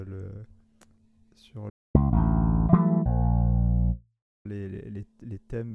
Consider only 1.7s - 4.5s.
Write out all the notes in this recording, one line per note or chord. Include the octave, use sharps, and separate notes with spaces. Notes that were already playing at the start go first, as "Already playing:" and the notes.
C#2
A1 D2
E3 F#3 G3 A3
A#1